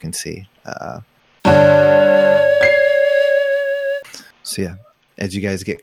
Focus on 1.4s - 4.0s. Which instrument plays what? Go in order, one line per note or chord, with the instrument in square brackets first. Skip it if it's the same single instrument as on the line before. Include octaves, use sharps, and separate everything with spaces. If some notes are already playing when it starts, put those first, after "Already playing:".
[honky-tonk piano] G2 D3 [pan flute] C#5 [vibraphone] D5
[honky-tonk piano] G#6 C7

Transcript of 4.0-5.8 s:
so yeah, as you guys get